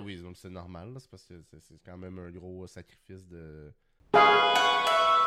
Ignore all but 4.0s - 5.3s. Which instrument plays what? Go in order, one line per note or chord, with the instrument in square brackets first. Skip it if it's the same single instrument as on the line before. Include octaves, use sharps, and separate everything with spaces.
[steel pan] G#4 F5 [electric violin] B4 C#6
[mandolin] F#5
E5